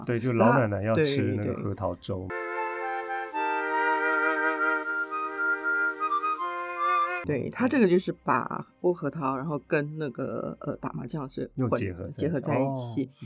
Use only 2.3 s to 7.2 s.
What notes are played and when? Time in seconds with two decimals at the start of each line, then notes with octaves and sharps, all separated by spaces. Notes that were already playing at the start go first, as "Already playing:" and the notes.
Already playing: F4 A4 C5
2.55 A5
2.80 G5
3.06 G5
3.31 D#4 G4 A#4 A5
3.70 A#5
4.08 F6
4.34 G6
4.59 F6
4.84 D#4 G4 A#4 F6
5.10 D#6
5.36 F6
5.61 F6
5.99 D#6
6.10 D6
6.22 D#6
6.37 F4 C5 C6
6.76 D6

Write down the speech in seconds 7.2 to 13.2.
对，他这个就是把剥核桃，然后跟那个呃打麻将是又结合结合在一起。